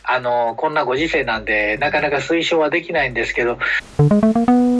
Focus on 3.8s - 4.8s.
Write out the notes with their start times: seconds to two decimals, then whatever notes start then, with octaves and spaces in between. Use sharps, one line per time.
3.99 D3
4.11 G#3
4.23 A3
4.35 A#3
4.48 B3